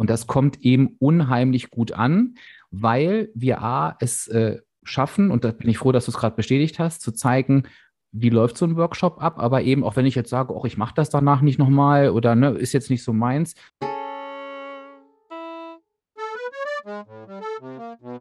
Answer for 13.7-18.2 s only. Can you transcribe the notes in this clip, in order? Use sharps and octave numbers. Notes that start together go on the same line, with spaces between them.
C#4 G#4 A4
E4
A4
B4
C#5
D5
G#3
A2
G3
A4
C3
A#3
B2